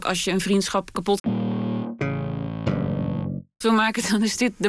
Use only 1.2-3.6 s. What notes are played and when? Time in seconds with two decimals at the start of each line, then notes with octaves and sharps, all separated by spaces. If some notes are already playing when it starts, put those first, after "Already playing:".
1.26 A#2 G3 A#3
2.01 A1 C#3
2.66 F#1 G2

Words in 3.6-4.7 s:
wil maken, dan is dit de